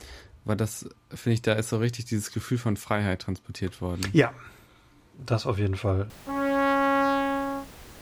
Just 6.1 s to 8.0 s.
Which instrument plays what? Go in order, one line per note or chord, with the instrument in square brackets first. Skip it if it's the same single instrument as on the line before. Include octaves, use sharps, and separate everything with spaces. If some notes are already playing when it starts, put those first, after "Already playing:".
[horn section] C#4